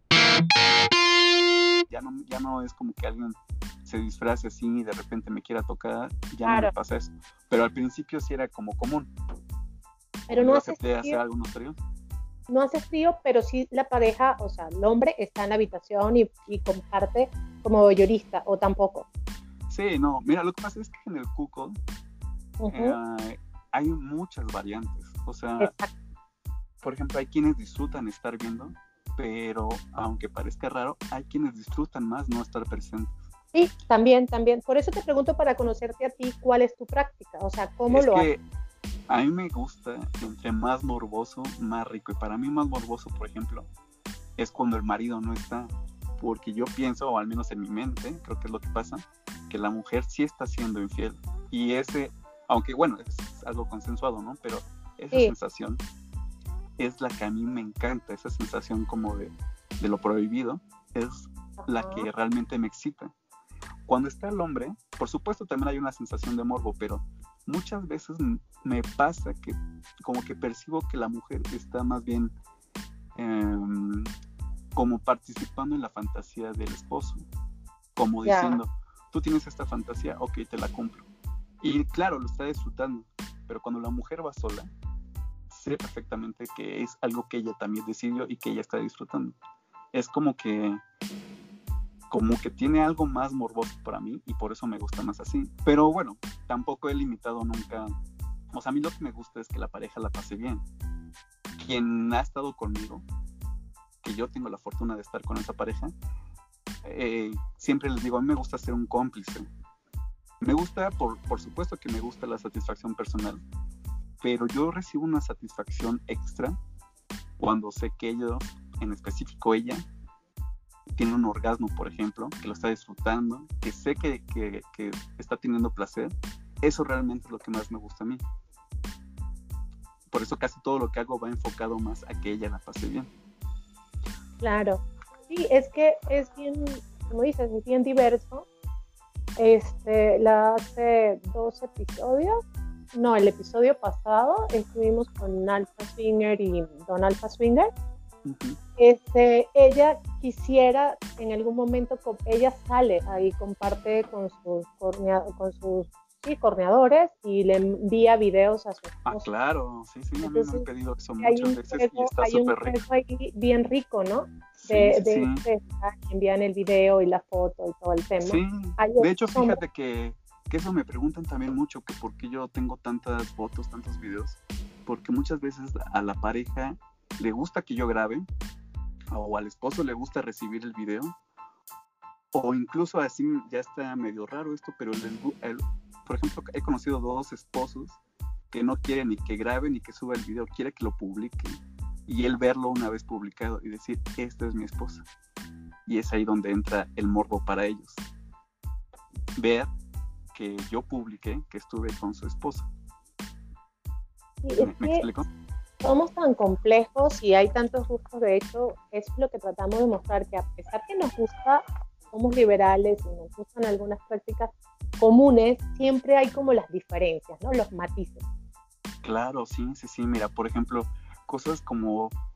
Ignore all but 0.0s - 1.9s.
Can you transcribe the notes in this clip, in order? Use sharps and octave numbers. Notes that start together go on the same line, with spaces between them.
E3 A#3
A#4 G#5
F4